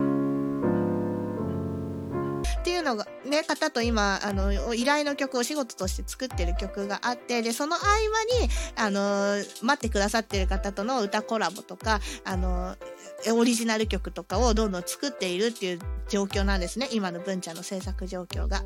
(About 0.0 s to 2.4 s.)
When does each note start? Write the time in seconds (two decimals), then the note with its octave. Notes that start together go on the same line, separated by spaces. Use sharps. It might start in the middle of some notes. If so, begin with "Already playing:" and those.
Already playing: C#3 G#3 C#4 F4
0.62 G#2 F3 B3 D4 F4
1.37 F#2 C#3 F3 A3
2.11 C#3 G#3 C#4 F4